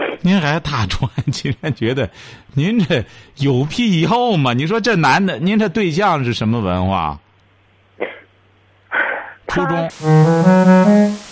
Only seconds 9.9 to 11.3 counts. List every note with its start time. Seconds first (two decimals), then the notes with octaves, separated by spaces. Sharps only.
10.02 D#3
10.24 E3
10.43 F#3
10.65 F#3
10.85 G#3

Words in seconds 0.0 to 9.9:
您还大专， 竟然觉得您这有必要吗？你说这男的，您这对象是什么文化？初他中。